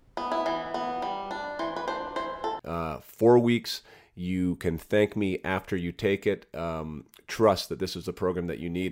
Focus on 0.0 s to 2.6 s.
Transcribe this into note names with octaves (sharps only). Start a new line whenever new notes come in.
B3
E4
E3
B3
G3
D4
E3 C5
B4
D4 C5
E3 C5
A4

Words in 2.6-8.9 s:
Uh, four weeks. You can thank me after you take it. Um, trust that this is the program that you need.